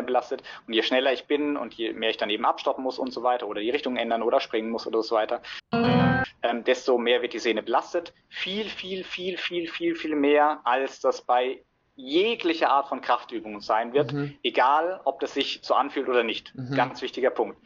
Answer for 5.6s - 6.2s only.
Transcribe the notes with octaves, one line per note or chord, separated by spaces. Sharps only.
A#3
E2 B2 F#3 B3
C4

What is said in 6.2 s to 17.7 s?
ähm, desto mehr wird die Sehne belastet. Viel, viel, viel, viel, viel, viel mehr, als das bei jeglicher Art von Kraftübung sein wird, mhm. egal ob das sich so anfühlt oder nicht. Mhm. Ganz wichtiger Punkt.